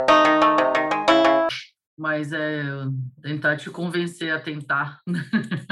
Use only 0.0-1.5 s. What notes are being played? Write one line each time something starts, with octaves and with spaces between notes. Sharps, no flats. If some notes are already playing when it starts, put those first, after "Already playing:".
Already playing: C3
A3 D#4
D#3
A3
C3
D#3
G#3
C#3 E4
C#3